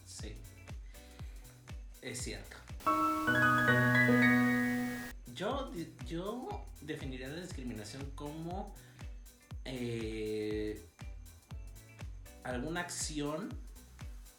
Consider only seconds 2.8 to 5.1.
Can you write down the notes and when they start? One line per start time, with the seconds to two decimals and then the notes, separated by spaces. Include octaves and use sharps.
2.86 D#4 C#6 E6
3.27 B2 F#6
3.35 G#6
3.42 D#6 F#6
3.58 G#6
3.68 B2 F#6 A#6
3.95 G#6 B6
4.08 B3
4.22 A#6 C#7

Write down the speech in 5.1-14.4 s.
Yo, yo definiría la discriminación como eh, alguna acción